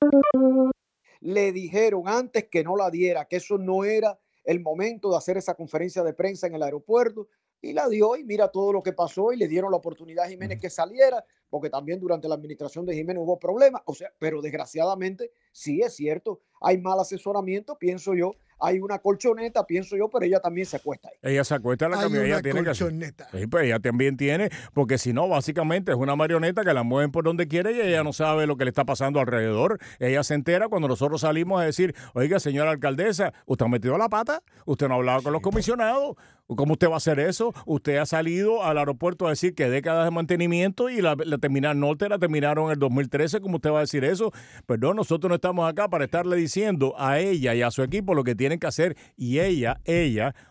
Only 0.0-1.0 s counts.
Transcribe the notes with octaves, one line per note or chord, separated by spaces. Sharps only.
D4
C#4
D5
C4